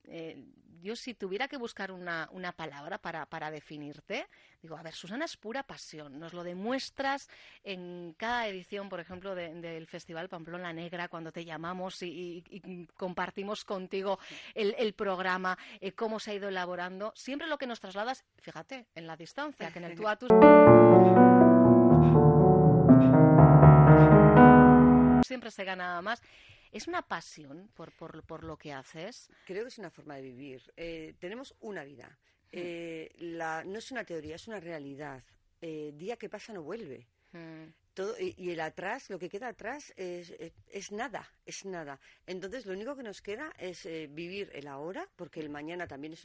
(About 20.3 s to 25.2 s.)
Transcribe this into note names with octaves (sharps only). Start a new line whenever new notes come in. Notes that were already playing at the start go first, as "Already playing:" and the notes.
Already playing: F#3 A3
D4
A#2
F#3
B3
E4
A#2
D#2
D3
F#3
E1
C3
D#3
D2
D2
D#3
G#3
B3